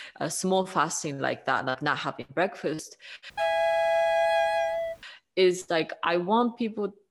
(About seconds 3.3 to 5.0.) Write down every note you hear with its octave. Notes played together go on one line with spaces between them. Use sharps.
E5 G#5